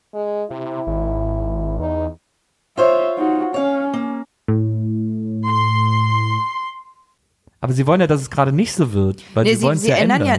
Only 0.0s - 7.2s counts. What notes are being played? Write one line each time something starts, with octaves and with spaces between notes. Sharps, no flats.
G#3
C3 E4
G#1
E2 D#4
F4 C5 C#5 E5
D#4 F#4
C#4 C#5 F5
A#3
A2
C6